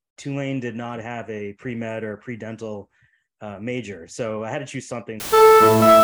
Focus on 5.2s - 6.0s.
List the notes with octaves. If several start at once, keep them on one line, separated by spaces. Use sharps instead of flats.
A4
A2
E5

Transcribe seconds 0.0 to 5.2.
Tulane did not have a pre med or pre dental uh, major, so I had to choose something.